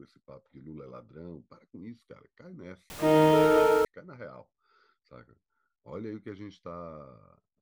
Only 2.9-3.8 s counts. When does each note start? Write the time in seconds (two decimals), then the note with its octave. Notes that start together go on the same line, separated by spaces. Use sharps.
3.00 D#3 D#4
3.33 A4 A#4